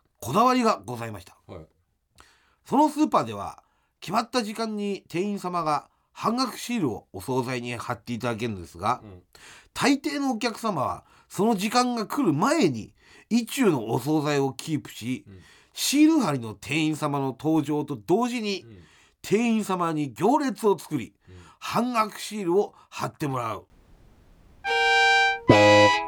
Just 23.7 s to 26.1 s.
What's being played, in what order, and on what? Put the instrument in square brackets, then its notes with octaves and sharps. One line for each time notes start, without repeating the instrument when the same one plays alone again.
[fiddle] A#4 [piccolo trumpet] G5
[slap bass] G#2 [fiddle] E4 G#4 [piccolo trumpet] B5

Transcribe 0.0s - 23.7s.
こだわりがございました。はい。そのスーパーでは決まった時間に店員様が半額シールをお惣菜に貼っていただけるのですが、ん。大抵のお客様はその時間が来る前に一中のお惣菜をキープし、シール貼りの店員様の登場と同時に、店員様に行列を作り、半額シールを貼ってもらう。